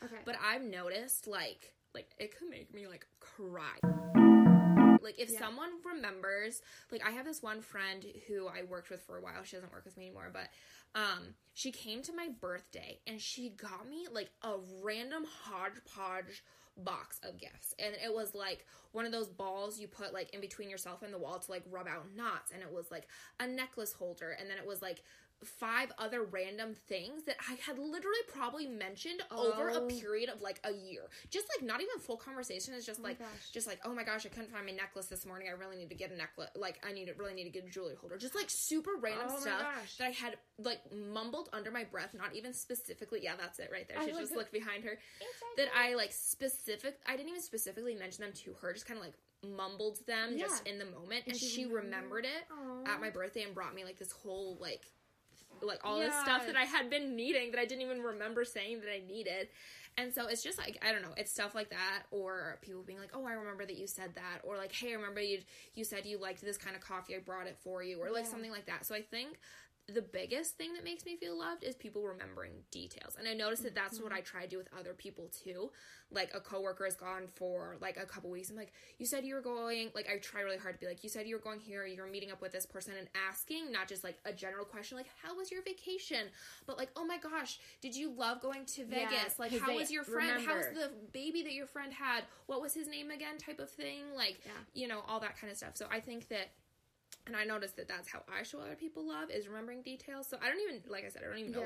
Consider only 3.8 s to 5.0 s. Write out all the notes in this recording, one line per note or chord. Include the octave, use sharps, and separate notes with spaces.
F3
A3 C4 E4
F3
A3 C4 E4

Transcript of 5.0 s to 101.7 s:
Like if Yeah. someone remembers, like I have this one friend who I worked with for a while. She doesn't work with me anymore, but um, she came to my birthday and she got me like a random hodgepodge box of gifts and it was like one of those balls you put like in between yourself and the wall to like rub out knots and it was like a necklace holder and then it was like five other random things that I had literally probably mentioned over a Oh. period of like a year. Just like not even full conversation. It's just like gosh. just like, oh my gosh, I couldn't find my necklace this morning. I really need to get a necklace. Like I need to really need to get a jewelry holder. Just like super random Oh stuff that I had like mumbled under my breath, not even specifically. Yeah, that's it right there. She just looked behind her. That. I like specific. I didn't even specifically mention them to her. Just kind of like mumbled them just in the moment, and, she she remembered? remembered it Aw. at my birthday and brought me like this whole like like all this stuff that I had been needing that I didn't even remember saying that I needed. And so it's just like I don't know, it's stuff like that or people being like, "Oh, I remember that you said that." Or like, "Hey, I remember you you said you liked this kind of coffee. I brought it for you." Or like Yeah. something like that. So I think the biggest thing that makes me feel loved is people remembering details. And I noticed that that's what I try to do with other people too. Like a coworker is gone for like a couple weeks. I'm like, you said you were going, like I try really hard to be like, you said you were going here, you're meeting up with this person and asking, not just like a general question like, how was your vacation? But like, oh my gosh, did you love going to Yeah, Vegas? like how was your friend? How was the baby that your friend had? What was his name again? Type of thing. Like, Yeah. you know, all that kind of stuff. So I think that and I noticed that that's how I show other people love is remembering details. So I don't even, like I said, I don't even know Yeah.